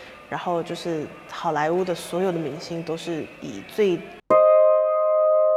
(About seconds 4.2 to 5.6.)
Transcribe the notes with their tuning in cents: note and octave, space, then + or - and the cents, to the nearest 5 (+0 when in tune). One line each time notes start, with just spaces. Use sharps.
C5 +5 D#5 +0